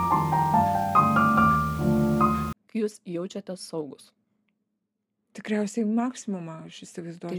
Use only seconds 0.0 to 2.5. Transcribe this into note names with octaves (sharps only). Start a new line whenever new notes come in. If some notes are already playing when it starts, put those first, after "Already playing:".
Already playing: F2 A#5 D6
D#3 G3 A5 C6
G5 A#5
G2 F5 A5
G5
D3 A3 C6 D#6
D6 F6
D#2 D6 F6
D3 F3 A3
D#2 C6 D#6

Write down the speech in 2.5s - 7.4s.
kai jūs jaučiatės saugūs Tikriausiai maksimumą aš įsivaizduoju.